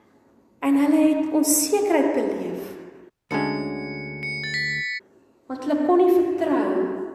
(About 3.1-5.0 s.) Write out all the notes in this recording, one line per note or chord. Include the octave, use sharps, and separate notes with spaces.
D2 D3 G#3 C#4 C#7
C#7
A6
B6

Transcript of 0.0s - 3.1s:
En hulle het onsekerheid beleef